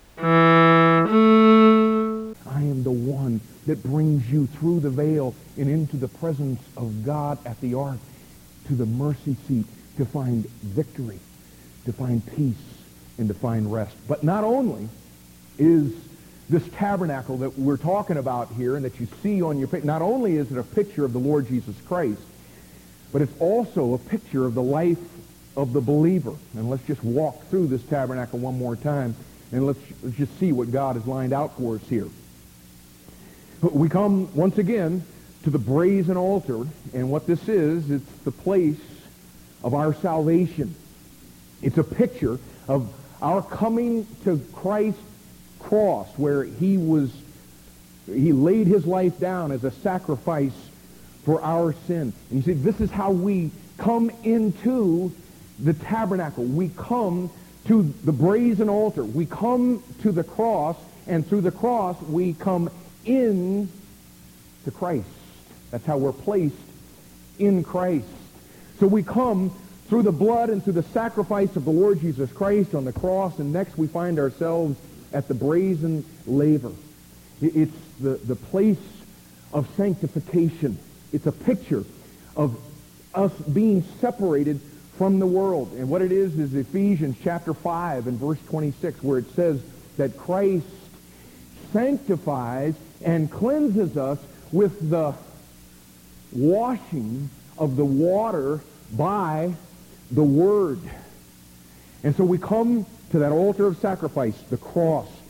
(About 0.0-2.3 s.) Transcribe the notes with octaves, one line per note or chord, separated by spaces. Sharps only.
E3
A3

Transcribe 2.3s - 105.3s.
I am the one that brings you through the veil and into the presence of God at the ark to the mercy seat to find victory, to find peace, and to find rest. But not only is this tabernacle that we're talking about here and that you see on your picture, not only is it a picture of the Lord Jesus Christ, but it's also a picture of the life of the believer. And let's just walk through this tabernacle one more time and let's, let's just see what God has lined out for us here. We come once again to the brazen altar, and what this is, it's the place of our salvation. It's a picture of our coming to Christ's cross where he was he laid his life down as a sacrifice for our sin. And you see, this is how we come into the tabernacle. We come to the brazen altar. We come to the cross, and through the cross, we come in to Christ. That's how we're placed in Christ. So we come through the blood and through the sacrifice of the Lord Jesus Christ on the cross, and next we find ourselves at the brazen laver. It's the, the place of sanctification. It's a picture of us being separated from the world. And what it is is Ephesians chapter 5 and verse 26 where it says that Christ sanctifies and cleanses us with the washing of the water by the Word. And so we come to that altar of sacrifice, the cross.